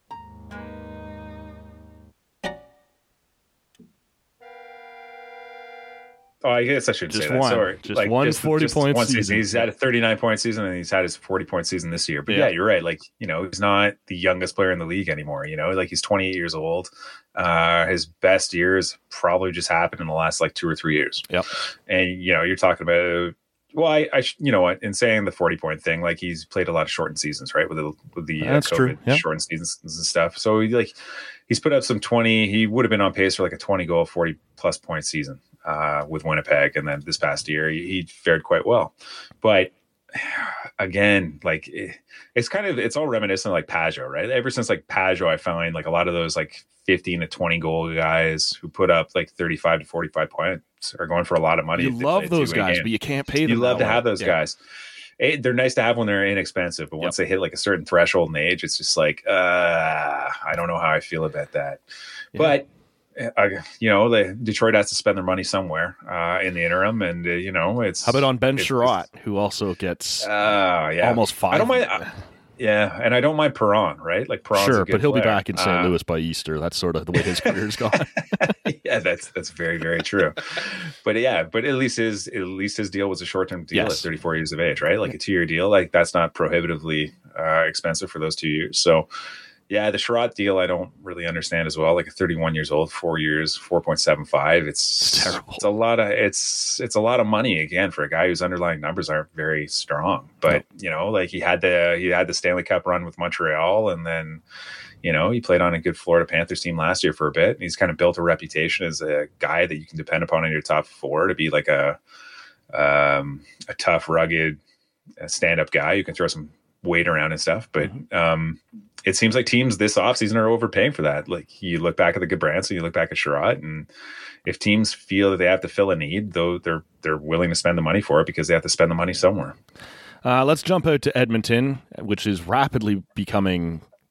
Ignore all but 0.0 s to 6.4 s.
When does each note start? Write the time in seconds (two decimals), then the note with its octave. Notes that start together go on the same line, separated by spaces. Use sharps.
0.11 D#2 G#2 A#5
0.51 G#3 A#3 D#4 B4
2.44 C#4 F#4 D5 F#5 A#5
4.41 B3 A#4 B4 F5 G5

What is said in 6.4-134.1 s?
Oh, I guess I should Just say that. one. Sorry. Just one 40 point one season. He's had a 39 point season and he's had his 40 point season this year. But Yeah. yeah. you're right. Like, you know, he's not the youngest player in the league anymore. You know, like he's 28 years old. Uh, his best years probably just happened in the last like two or three years. Yeah. And, you know, you're talking about. Well, I, I, you know what? In saying the forty point thing, like he's played a lot of shortened seasons, right? With the with the uh, That's COVID true, yeah. shortened seasons and stuff. So he, like he's put up some twenty. He would have been on pace for like a twenty goal, forty plus point season uh, with Winnipeg, and then this past year he, he fared quite well. But again, like it, it's kind of it's all reminiscent of like Pageau, right? Ever since like Pageau, I find like a lot of those like fifteen to twenty goal guys who put up like thirty five to forty five points are going for a lot of money. You love those guys, but you can't pay them. you love to way. have those Yeah. guys. It, they're nice to have when they're inexpensive, but once they hit like a certain threshold in age, it's just like, uh, I don't know how I feel about that. But uh, you know, the Detroit has to spend their money somewhere uh, in the interim, and uh, you know, it's How about on Ben Chiarot, who also gets Uh, yeah, almost five? I don't mind. uh, yeah, and I don't mind Perron, right? Like Perron's a sure, but he'll be back in St. Uh, Louis by Easter. That's sort of the way his career's gone. yeah, that's that's very very true. but yeah, but at least his at least his deal was a short term deal Yes. at 34 years of age, right? Like a two year deal, like that's not prohibitively uh, expensive for those two years. So yeah, the Chiarot deal I don't really understand as well. Like a 31 years old, four years, 4.75. It's, It's terrible. It's a lot of it's it's a lot of money again for a guy whose underlying numbers aren't very strong. But you know, like he had the he had the Stanley Cup run with Montreal, and then you know, he played on a good Florida Panthers team last year for a bit. And he's kind of built a reputation as a guy that you can depend upon in your top four to be like a um, a tough, rugged, stand up guy. You can throw some weight around and stuff. But um, it seems like teams this offseason are overpaying for that. Like you look back at the Gudbranson, you look back at Chiarot, and if teams feel that they have to fill a need, though they're they're willing to spend the money for it because they have to spend the money somewhere. Uh, let's jump out to Edmonton, which is rapidly becoming